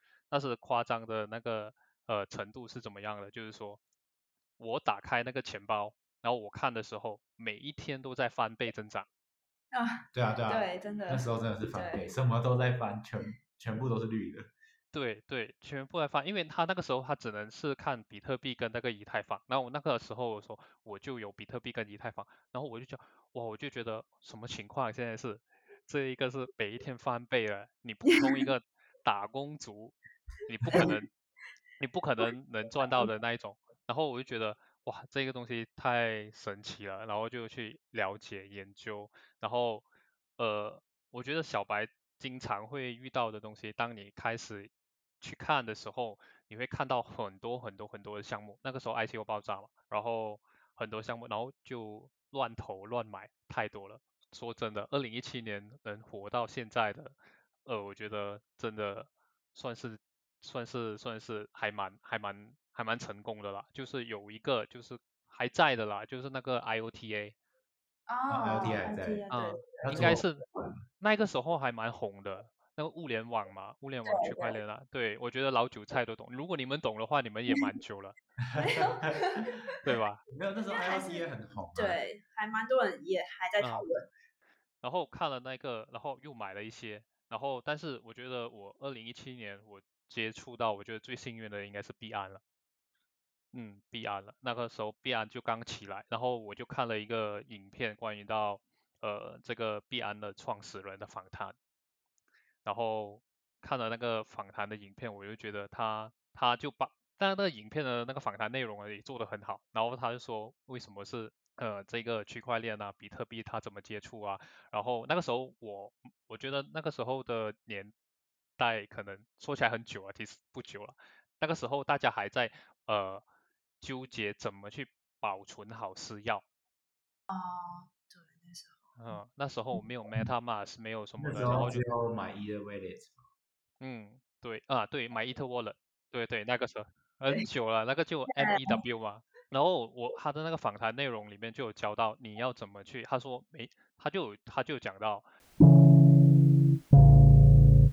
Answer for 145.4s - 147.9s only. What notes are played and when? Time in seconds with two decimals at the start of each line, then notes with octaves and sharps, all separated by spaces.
145.60 C#3 E3 C#4
146.92 A1 C#3